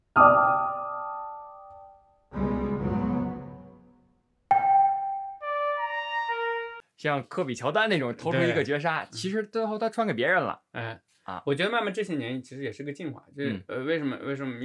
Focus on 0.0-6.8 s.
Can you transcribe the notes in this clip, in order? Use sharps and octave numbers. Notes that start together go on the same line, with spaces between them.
D5 G5 A5 D6 D#6 F6
C#2 B2 G3 G#3
F1 C#2 G#2 F#3 B3
G5
D5
A#5
A#4